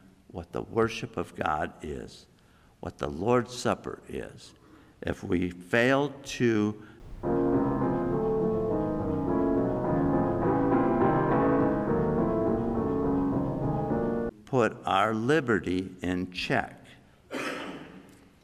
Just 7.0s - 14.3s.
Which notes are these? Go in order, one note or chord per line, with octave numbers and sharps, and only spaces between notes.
F2 C#3 F3 A#3
C#2 C3 E3
A#2 F3 G#3 C4
D2 D3 F#3 A3
A#1 A2 F3 A3
G#2 D#3 G#3 B3
F#1 F#2 D#3
A#2 F3 A3 C#4 E4
C2 B2 F#3
D#2 C#3 F3 G#3
A2 F3 G#3 C4
E2 C#3 E3 G3
A#2 G3 C4 E4
F2 C3 D#3 G3 C4
F1 E2 C#3 E3 A3
G#2 E3 G#3
D#2 D3 F#3 A#3
A2 F3 A3 C4 E4
C2 A#2 G3 A#3
F#2 D#3 F#3 A3
C#2 C#3 F#3
F2 C3 D#3
D2 C3 D#3 G#3
A#2 F#3 A#3 D4